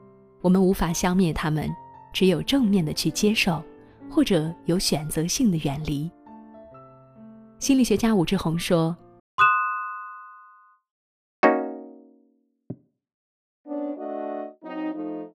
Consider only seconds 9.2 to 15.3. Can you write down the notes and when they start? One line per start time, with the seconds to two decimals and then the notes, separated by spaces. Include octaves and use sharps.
9.38 C6 D#6 F#6 E7
11.43 A#3 C#4 D#4 F#4
13.66 B3 C#4 D4
13.97 A3 D4 F#4 D#5
14.63 F#3 C4 D#4
14.94 F3 A3 D#4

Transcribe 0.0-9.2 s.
我们无法消灭他们，只有正面的去接受，或者有选择性的远离。心理学家武志红说